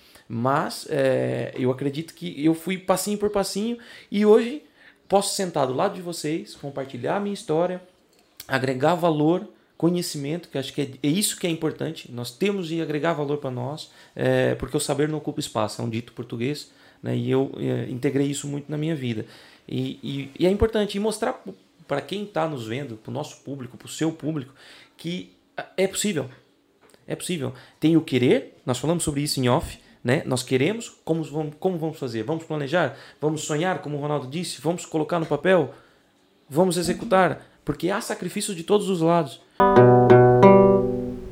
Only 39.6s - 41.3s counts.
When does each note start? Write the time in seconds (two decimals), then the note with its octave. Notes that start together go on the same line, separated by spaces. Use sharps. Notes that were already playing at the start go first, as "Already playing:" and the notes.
Already playing: G3 B3
39.76 B2
40.10 B2
40.43 G3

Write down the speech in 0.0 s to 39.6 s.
Mas é, eu acredito que eu fui passinho por passinho e hoje posso sentar do lado de vocês, compartilhar a minha história, agregar valor, conhecimento, que acho que é, é isso que é importante. Nós temos de agregar valor para nós, é, porque o saber não ocupa espaço, é um dito português, né, e eu é, integrei isso muito na minha vida. E, e, e é importante mostrar para quem está nos vendo, para o nosso público, para o seu público, que é possível. É possível. Tem o querer, nós falamos sobre isso em off, né? Nós queremos, como vamos, como vamos fazer? Vamos planejar? Vamos sonhar, como o Ronaldo disse? Vamos colocar no papel? Vamos executar? Porque há sacrifício de todos os lados.